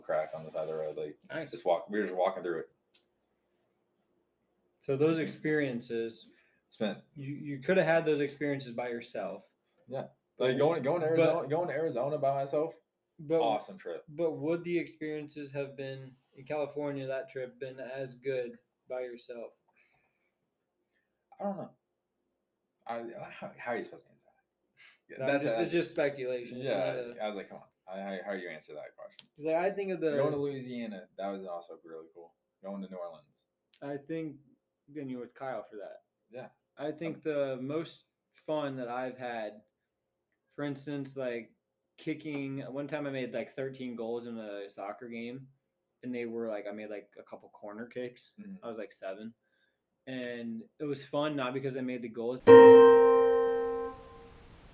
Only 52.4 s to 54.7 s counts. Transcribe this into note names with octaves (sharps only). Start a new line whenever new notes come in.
C4 A#4 C5